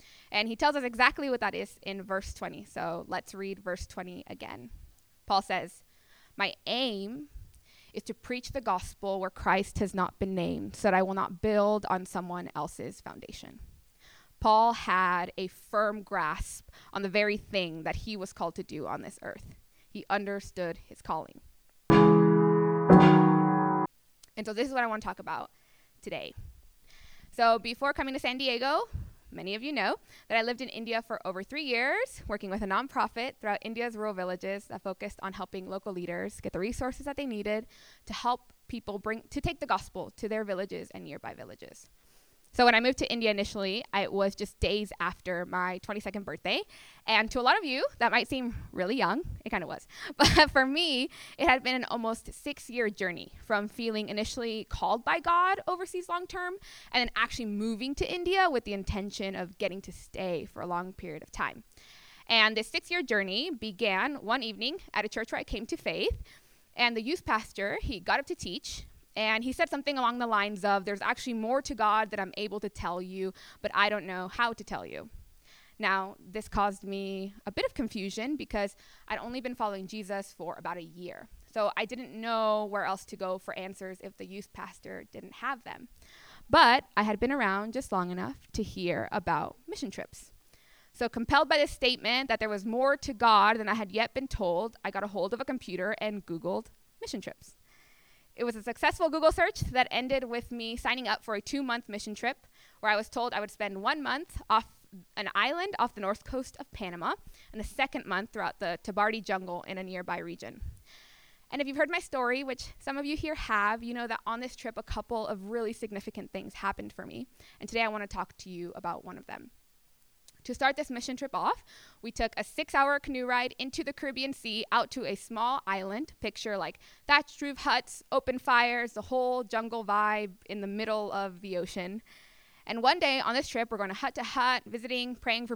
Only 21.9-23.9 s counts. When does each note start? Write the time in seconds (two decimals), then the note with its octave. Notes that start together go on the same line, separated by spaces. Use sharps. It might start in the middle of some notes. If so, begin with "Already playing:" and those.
Already playing: C#3 E3 G#3
22.89 D#3 F#3 B3